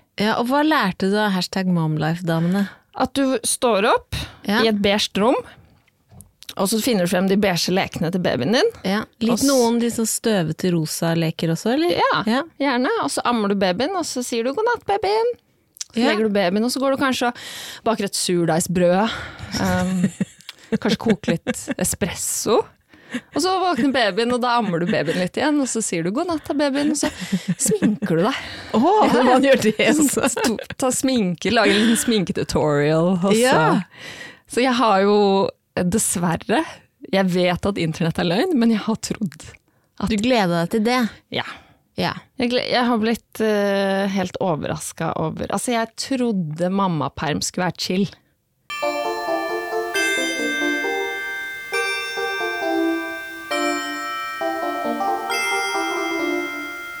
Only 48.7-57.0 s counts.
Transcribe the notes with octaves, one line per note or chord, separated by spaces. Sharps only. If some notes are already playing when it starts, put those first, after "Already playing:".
Already playing: D6 A6 D7 G7
D4 F4
F4 A4
E4 G4
F4 A4
F4 A4
E4 G4 G6 C7 E7 G7
C4 E4
A#3 D4
D4 F4
G4 A#4
G4 A#4 D6 G6 D7
G4 A#4
F4 A4
E4 G4
D4 F4 E6 A#6 D7 G7
E4 G4
D4 F4
A#3 D4
G4
F4 A4
G4 A#4 F6 C7 E7
G4 A#4
E4 G4
F4
E4 G4
E4
D4 F4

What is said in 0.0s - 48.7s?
Ja, og hva lærte du av hashtag momlife-damene? At du står opp Ja. i et beige rom, og så finner du frem de beige lekene til babyen din. Ja, Litt også, noen sånn støvete rosa leker også, eller? Ja, Ja. gjerne. Og så ammer du babyen, og så sier du 'god natt, babyen'. Så Ja. legger du babyen, og så går du kanskje og baker et surdeigsbrød. Um, kanskje koker litt espresso. Og så våkner babyen, og da ammer du babyen litt igjen, og så sier du 'god natt, til babyen', og så sminker du deg. Åh, man gjør det Så også. Ta sminke, lage en liten sminketutorial. Og så. Ja. så jeg har jo dessverre Jeg vet at internett er løgn, men jeg har trodd at Du gleda deg til det. Ja. Ja. Jeg, jeg har blitt uh, helt overraska over Altså, jeg trodde mammaperm skulle være chill.